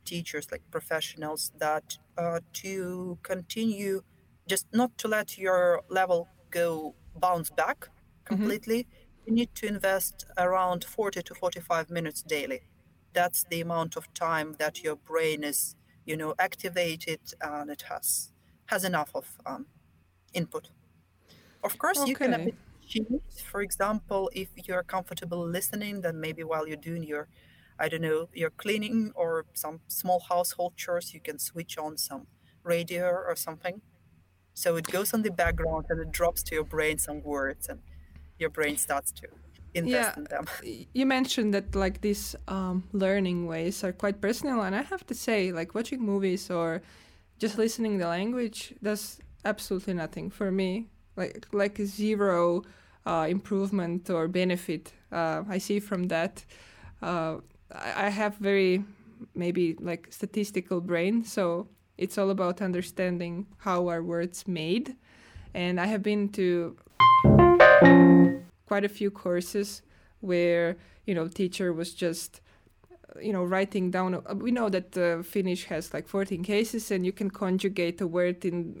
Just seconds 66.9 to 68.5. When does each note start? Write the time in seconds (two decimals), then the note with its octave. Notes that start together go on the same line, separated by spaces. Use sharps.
67.00 C6
67.24 G1 C#2
67.39 F4
67.60 C5 D5 D#5 F#5
67.82 F3 C#4 A#6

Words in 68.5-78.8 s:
quite a few courses where you know teacher was just you know writing down uh, we know that uh, finnish has like 14 cases and you can conjugate a word in